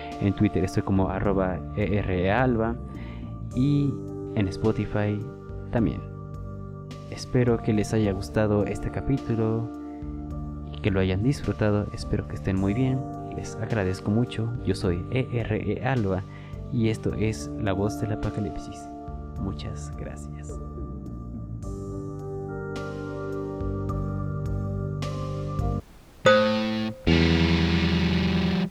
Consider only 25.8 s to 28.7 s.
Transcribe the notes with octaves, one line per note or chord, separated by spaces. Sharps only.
A2 C5 D#6
E2 F3 G3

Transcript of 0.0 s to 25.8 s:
En Twitter estoy como arroba EREALBA. Y en Spotify también. Espero que les haya gustado este capítulo y que lo hayan disfrutado. Espero que estén muy bien. Les agradezco mucho. Yo soy ERE Alba y esto es La Voz del Apocalipsis. Muchas gracias.